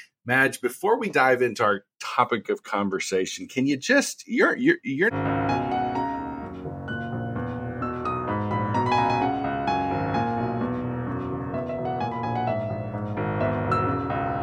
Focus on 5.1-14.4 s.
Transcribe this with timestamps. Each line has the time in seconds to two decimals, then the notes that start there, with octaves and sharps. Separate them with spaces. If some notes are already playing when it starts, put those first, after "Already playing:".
Already playing: G#1 C#3
5.25 C#2
5.48 B2 G#5
5.71 C#2 F#5
5.95 C#3 A#5
6.18 D#2
6.42 F#2
6.65 F#1
6.88 A#2 F#6
7.12 A#1
7.36 E2
7.59 E1
7.81 B2 E6
8.04 B1 D#6
8.27 G#2 B5
8.51 A#1 B5
8.74 B2 A#5
8.86 B5
8.92 G#5
8.97 C#2 A#5
9.10 G#5
9.21 C#3 F#5
9.44 C#2
9.67 F#2 G#5
9.91 G#1
10.14 A#2 G#5
10.37 B1
10.61 E2
10.84 E1
11.07 F#2
11.31 F#1
11.54 E2 E5
11.69 E5
11.78 E1
11.85 F#5
12.00 A#2 G#5
12.12 B5
12.23 A#1 G#5
12.35 F#5
12.47 G#2 E5
12.70 A#1
12.93 G#2
13.17 G#1
13.40 E2 E5
13.64 E1
13.72 E6
13.86 C#3
14.10 C#2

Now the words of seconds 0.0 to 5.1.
Madge, before we dive into our topic of conversation, can you just you're you're you're